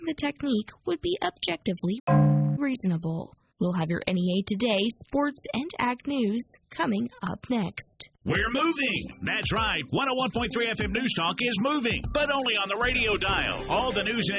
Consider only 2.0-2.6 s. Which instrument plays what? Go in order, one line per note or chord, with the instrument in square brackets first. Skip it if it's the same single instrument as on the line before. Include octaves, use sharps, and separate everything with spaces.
[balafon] D3 G#3 D4 F5